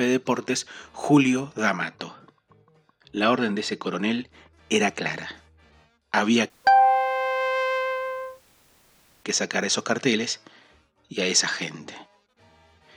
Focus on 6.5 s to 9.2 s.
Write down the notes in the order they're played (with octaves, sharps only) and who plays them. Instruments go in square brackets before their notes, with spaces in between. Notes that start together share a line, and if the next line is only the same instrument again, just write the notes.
[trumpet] C5 [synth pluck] G5